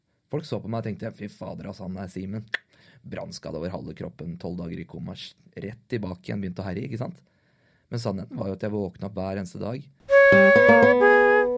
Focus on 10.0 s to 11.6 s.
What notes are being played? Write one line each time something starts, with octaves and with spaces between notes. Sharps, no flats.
C#5
G3
B3
A#3
B3
G#4